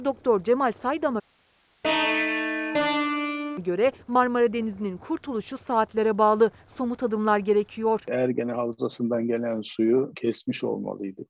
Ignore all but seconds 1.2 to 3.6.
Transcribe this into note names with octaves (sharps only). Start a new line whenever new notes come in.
A3 D#4
D4